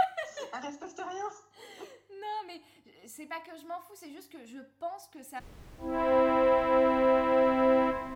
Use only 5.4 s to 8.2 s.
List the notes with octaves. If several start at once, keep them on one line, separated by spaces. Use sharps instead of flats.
C4 E4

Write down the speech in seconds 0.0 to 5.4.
elle mais c'est pas que je m'en fous, c'est juste que je pense que ça.